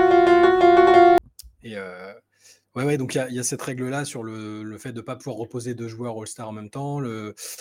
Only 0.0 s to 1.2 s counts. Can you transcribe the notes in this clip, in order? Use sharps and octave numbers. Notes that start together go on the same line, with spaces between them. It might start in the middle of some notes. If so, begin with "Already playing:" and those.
Already playing: F4 F#4
F4
F4
F#4
F4
F#4
F#4
F4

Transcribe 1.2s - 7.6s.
Et ouais, ouais, donc il y, a cette règle-là sur le, fait de ne pas pouvoir reposer deux joueurs All-Star en même temps, le,